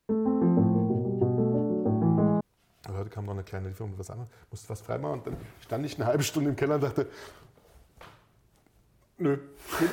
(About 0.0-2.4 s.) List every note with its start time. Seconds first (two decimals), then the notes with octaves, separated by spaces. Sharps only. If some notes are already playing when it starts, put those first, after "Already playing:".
0.09 A3
0.25 C4
0.42 F3
0.57 A2
0.73 A#3
0.90 B2
1.05 G3
1.21 B2
1.38 A3
1.53 D4
1.69 F#3
1.85 A2
2.02 E3
2.18 G#3